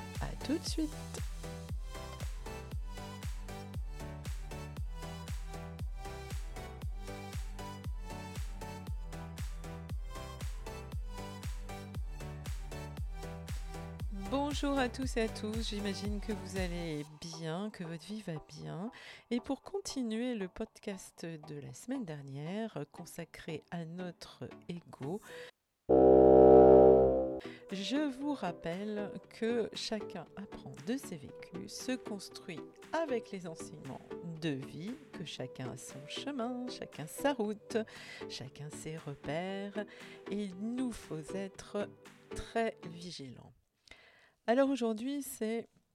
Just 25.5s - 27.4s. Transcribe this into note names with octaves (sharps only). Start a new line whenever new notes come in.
C2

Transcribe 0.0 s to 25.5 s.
à tout de suite. Bonjour à tous et à tous, j'imagine que vous allez bien, que votre vie va bien. Et pour continuer le podcast de la semaine dernière consacré à notre ego,